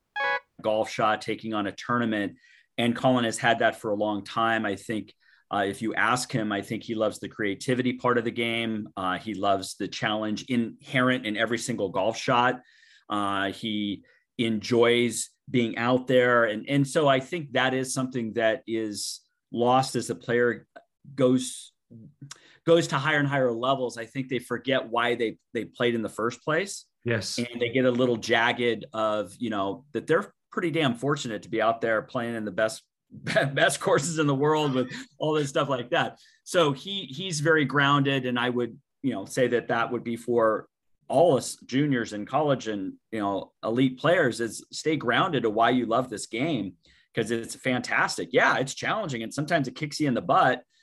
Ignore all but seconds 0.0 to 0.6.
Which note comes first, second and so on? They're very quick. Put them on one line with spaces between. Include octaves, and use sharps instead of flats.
G#5 C#5 B4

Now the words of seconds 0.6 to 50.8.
golf shot taking on a tournament. And collin has had that for a long time. I think uh, if you ask him i think he loves the creativity part of the game. Uh, he loves the challenge inherent in every single golf shot. Uh, he enjoys being out there. And and so i think that is something that is lost as the player goes goes to higher and higher levels, I think they forget why they they played in the first place. Yes. And they get a little jagged of, you know, that they're pretty damn fortunate to be out there playing in the best best courses in the world with all this stuff like that. So he he's very grounded and I would, you know, say that that would be for all us juniors in college and, you know, elite players is stay grounded to why you love this game because it's fantastic. Yeah, it's challenging and sometimes it kicks you in the butt,